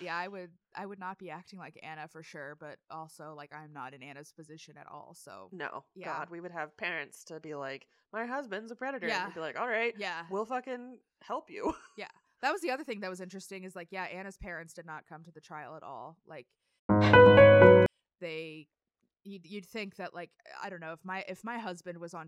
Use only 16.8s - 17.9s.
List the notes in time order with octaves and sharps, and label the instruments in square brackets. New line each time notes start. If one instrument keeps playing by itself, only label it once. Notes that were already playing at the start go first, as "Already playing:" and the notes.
[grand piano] G#2
B4
G#2
C#5
F#3 B4